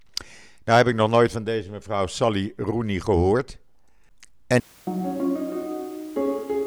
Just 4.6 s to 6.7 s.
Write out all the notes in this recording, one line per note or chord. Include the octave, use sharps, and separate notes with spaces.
F#3 D#4
C#4
C#4 F4
D#4
D#4 F#4
C#4 G#4
G#4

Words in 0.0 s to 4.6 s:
Nou heb ik nog nooit van deze mevrouw Sally Rooney gehoord. En